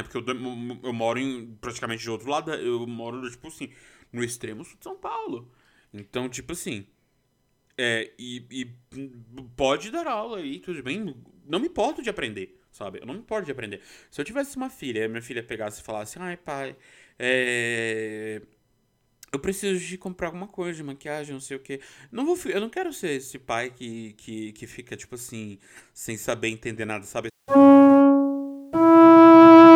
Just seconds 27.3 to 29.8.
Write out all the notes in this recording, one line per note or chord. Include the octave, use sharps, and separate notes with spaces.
C#4
E4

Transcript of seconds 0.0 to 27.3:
Porque eu, eu moro em, praticamente de outro lado, eu moro, tipo assim, no extremo sul de São Paulo. Então, tipo assim, é, e, e, pode dar aula aí, tudo bem. Não me importo de aprender, sabe? Eu não me importo de aprender. Se eu tivesse uma filha minha filha pegasse e falasse, ai pai, é... eu preciso de comprar alguma coisa de maquiagem, não sei o que. Não vou, eu não quero ser esse pai que, que, que fica, tipo assim, sem saber entender nada, sabe?